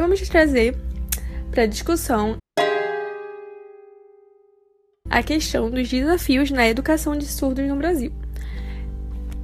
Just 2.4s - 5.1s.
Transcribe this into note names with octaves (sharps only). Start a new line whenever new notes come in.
G4 G#4 D#5 F5 C6